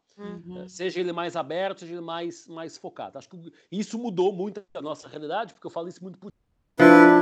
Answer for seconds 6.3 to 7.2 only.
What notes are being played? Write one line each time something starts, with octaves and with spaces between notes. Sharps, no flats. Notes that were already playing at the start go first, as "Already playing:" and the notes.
F3 D4 E4 B4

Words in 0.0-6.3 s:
Uhum. É, seja ele mais aberto, seja ele mais, mais focado. Acho que isso mudou muito a nossa realidade, porque eu falo isso muito para o